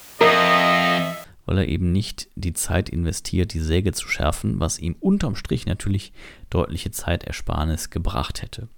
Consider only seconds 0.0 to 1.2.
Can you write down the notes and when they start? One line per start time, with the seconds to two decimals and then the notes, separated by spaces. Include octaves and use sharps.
0.21 F2 A#4 D#5 E5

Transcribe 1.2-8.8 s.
weil er eben nicht die Zeit investiert, die Säge zu schärfen, was ihm unterm Strich natürlich deutliche Zeitersparnis gebracht hätte.